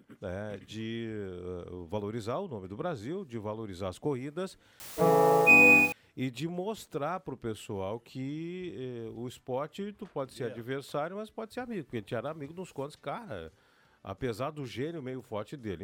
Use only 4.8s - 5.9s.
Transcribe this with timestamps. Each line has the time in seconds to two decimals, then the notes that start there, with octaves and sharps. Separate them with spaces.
4.98 C#3 E3 A4
5.47 G2 B3 D#7